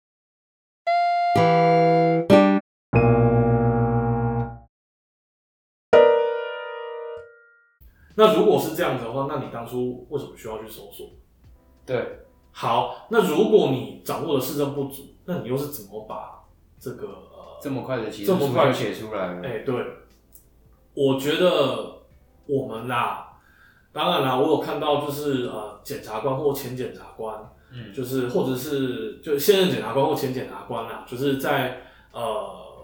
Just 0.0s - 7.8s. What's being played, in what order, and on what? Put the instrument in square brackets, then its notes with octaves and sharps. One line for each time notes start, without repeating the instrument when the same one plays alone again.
[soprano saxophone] F5
[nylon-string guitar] E3 G4
G3 D4 G4
[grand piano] B1 A#2 A#3 D#7
[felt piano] A#4 B4 D5 D#5